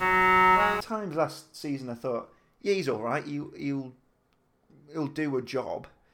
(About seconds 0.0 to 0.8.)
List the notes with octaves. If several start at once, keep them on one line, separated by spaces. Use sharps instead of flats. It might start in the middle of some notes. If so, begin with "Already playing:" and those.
Already playing: F#3
G#3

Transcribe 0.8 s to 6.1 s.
times last season I thought, yeah, he's all right. You he'll he'll do a job,